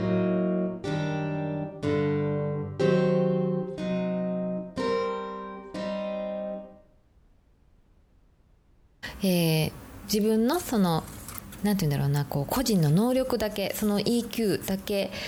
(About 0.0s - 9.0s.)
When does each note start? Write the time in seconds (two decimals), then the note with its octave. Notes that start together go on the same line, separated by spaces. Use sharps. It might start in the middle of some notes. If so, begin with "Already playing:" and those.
Already playing: A2 F#3 A#3 D#4
0.84 F#2 D#3 G3 D4 G4
1.83 G2 D3 G3
2.80 D#3 F#3 C4 G4 C5
3.78 C3 F#3 C4 D#4
4.76 G3 C4 G4 A#4
5.74 G3 C4 D#4 G4